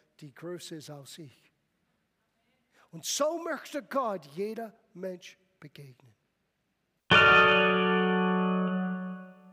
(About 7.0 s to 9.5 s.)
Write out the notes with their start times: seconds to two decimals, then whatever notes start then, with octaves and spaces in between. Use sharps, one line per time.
7.11 F#3 A4 D5 D#5 F6